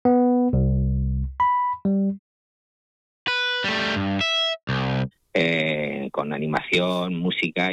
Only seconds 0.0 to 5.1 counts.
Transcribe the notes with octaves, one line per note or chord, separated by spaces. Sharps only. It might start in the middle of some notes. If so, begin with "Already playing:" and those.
B3
C2
B5
G3
B4
G3 A3
G2
E5
C2